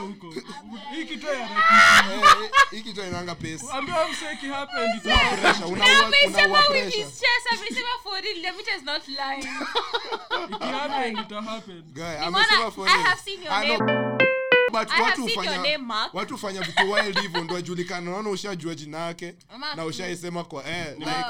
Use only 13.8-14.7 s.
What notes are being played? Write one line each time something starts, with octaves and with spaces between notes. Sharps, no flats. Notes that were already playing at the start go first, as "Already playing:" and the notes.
Already playing: B2 A3 C4
D5
C5
B4